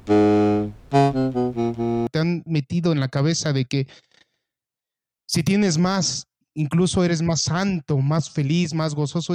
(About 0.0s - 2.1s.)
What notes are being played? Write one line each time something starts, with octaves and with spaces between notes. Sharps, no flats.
G#2
C#3
C3
B2
A#2
A#2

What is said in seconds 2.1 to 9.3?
Te han metido en la cabeza de que si tienes más, incluso eres más santo, más feliz, más gozoso.